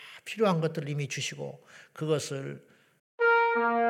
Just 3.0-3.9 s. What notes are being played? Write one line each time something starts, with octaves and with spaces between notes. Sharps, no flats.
A#4
A#3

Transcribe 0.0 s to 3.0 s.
필요한 것들을 이미 주시고 그것을